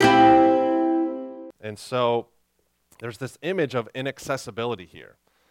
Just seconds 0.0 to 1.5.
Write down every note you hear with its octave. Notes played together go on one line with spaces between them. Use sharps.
C4 E4 G4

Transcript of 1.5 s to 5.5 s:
And so there's this image of inaccessibility here.